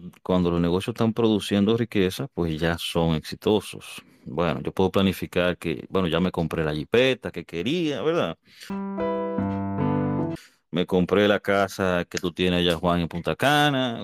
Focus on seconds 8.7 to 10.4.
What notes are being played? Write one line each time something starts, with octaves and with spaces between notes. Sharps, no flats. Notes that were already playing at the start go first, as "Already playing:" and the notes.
Already playing: G3
E4 B4
G2
D3 B3 D4
E3